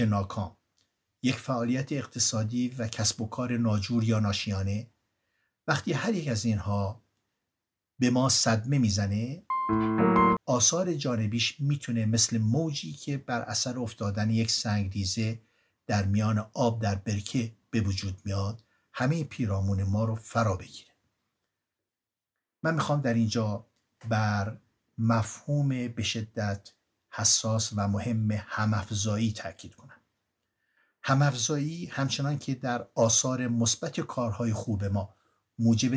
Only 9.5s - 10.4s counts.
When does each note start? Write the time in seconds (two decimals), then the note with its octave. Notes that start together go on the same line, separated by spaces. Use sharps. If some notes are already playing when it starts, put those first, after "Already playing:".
Already playing: C6
9.69 A2
9.98 F#3 A#3
10.16 C6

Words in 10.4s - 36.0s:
آثار جانبیش می‌تونه مثل موجی که بر اثر افتادن یک سنگریزه در میان آب در برکه به وجود میاد همه پیرامون ما رو فرا بگیره. من می‌خوام در اینجا بر مفهوم به شدت حساس و مهم همافزایی تاکید کنم. همافزایی همچنان که در آثار مثبت کارهای خوب ما موجب